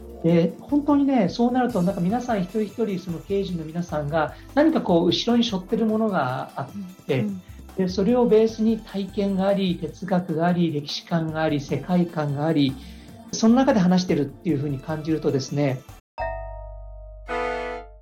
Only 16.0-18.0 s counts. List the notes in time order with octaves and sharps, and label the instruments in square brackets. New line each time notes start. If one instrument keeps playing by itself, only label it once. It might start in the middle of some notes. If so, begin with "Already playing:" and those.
[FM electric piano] G1 D#5 [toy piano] E5 F#5 A#5
[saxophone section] E3 B3 [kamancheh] A4 F5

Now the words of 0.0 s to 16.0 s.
で本当にね、そうなると、なんか皆さん一人一人、その経営陣の皆さんが、何かこう、後ろに背負ってるものがあって、うんで、それをベースに体験があり、哲学があり、歴史観があり、世界観があり、その中で話してるっていうふうに感じるとですね、